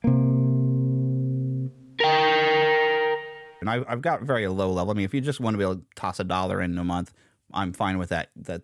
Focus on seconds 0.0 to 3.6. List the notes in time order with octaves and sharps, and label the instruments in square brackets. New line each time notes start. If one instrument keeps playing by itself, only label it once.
[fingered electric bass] C3 A#3
[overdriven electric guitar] A#4 G5